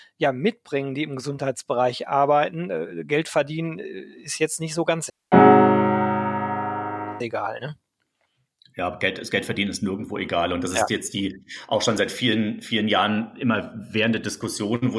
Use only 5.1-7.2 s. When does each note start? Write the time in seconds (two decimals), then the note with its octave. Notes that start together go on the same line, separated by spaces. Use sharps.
5.32 G#2 C3 F#3 G#4 F#5